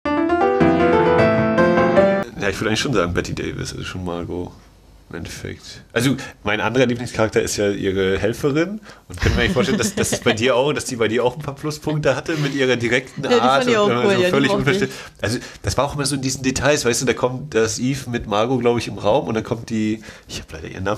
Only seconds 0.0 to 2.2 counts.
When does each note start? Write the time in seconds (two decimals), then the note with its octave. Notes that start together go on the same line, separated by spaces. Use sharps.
0.05 D4
0.17 E4
0.29 F4
0.41 B3 G4
0.60 F2 E4
0.80 B3 F4
0.93 A4
0.99 E3
1.06 B4
1.18 A2 E5
1.38 A2
1.58 F3 C5
1.77 B1 C5
1.96 G3 D5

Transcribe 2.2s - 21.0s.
Ja, ich würde eigentlich schon sagen Betty Davis, also schon Margot. Im Endeffekt. Also, mein anderer Lieblingscharakter ist ja ihre Helferin. Und können wir eigentlich vorstellen, dass das bei dir auch, dass die bei dir auch ein paar Pluspunkte hatte mit ihrer direkten Ja, die Art. und cool, so ja, völlig unverständlich. Also, das war auch immer so in diesen Details, weißt du, da kommt das Eve mit Margot, glaube ich, im Raum und dann kommt die, ich habe leider ihren Namen